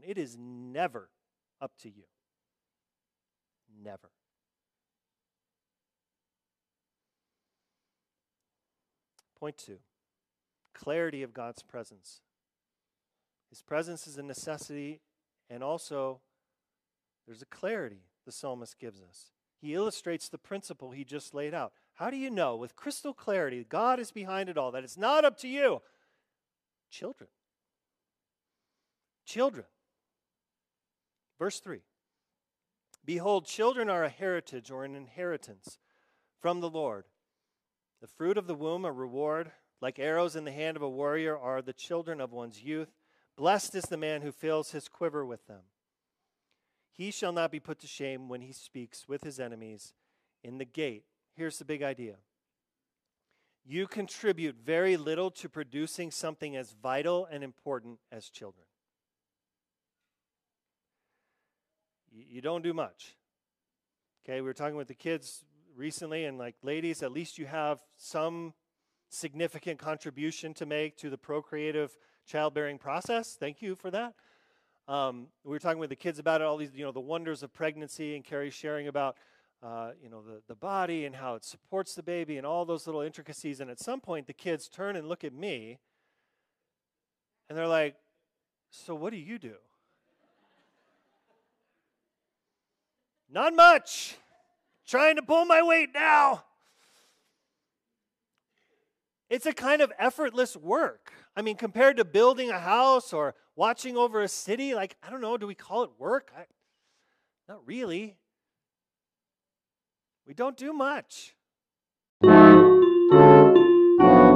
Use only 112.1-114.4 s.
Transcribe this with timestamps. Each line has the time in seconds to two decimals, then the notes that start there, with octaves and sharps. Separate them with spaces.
112.23 G#2 F3 A3 F#4
112.53 F#4
112.82 F4
113.11 D3 G#3 C#4 F4 F#4 A4
113.56 F4
114.00 B1 A2 F3 B3 D4 F#4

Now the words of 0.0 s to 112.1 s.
It is never up to you. Never. Point two clarity of God's presence. His presence is a necessity, and also there's a clarity the psalmist gives us. He illustrates the principle he just laid out. How do you know with crystal clarity God is behind it all, that it's not up to you? Children. Children. Verse 3 Behold, children are a heritage or an inheritance from the Lord. The fruit of the womb, a reward, like arrows in the hand of a warrior, are the children of one's youth. Blessed is the man who fills his quiver with them. He shall not be put to shame when he speaks with his enemies in the gate. Here's the big idea you contribute very little to producing something as vital and important as children. You don't do much. Okay, we were talking with the kids recently, and like, ladies, at least you have some significant contribution to make to the procreative childbearing process. Thank you for that. Um, we were talking with the kids about it, all these, you know, the wonders of pregnancy, and Carrie sharing about, uh, you know, the, the body and how it supports the baby and all those little intricacies. And at some point, the kids turn and look at me, and they're like, So what do you do? Not much. Trying to pull my weight now. It's a kind of effortless work. I mean, compared to building a house or watching over a city, like, I don't know, do we call it work? I, not really. We don't do much.